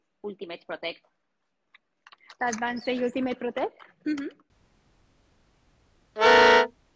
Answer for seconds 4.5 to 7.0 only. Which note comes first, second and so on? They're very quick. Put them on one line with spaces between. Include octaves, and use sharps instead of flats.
A3 A#4 B3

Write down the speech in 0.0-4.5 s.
Ultimate Protect. Advanced Day Ultimate Protect.